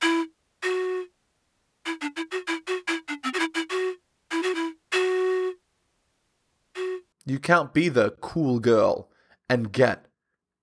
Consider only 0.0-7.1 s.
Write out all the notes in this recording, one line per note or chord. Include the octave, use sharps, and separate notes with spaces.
E4
F#4
E4
D4
E4
F#4
E4
F#4
E4
D4
C4
F#4
E4
E4
F#4
E4
F#4
E4
F#4
F#4